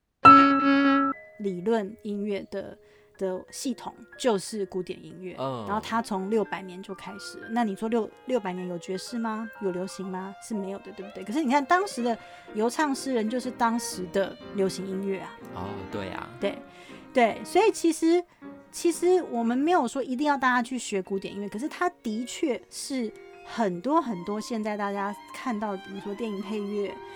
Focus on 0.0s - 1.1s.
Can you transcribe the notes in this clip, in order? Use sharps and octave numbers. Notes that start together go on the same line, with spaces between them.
C#4 E6
C#4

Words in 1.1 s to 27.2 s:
理论音乐的的系统就是古典音乐，嗯然后它从六百年就开始了。那你说六六百年有爵士吗？有流行吗？是没有的，对不对？可是你看当时的游唱诗人就是当时的流行音乐啊，哦，对啊，对对，所以其实其实我们没有说一定要大家去学古典音乐，可是它的确是很多很多现在大家看到，比如说电影配乐、